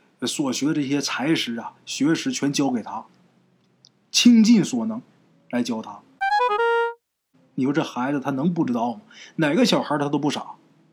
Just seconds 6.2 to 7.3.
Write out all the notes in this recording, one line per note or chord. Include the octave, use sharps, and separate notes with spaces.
G5
G#5
B4
G#4
A#4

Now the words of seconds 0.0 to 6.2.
所学的这些才识啊、学识全教给他，倾尽所能来教他。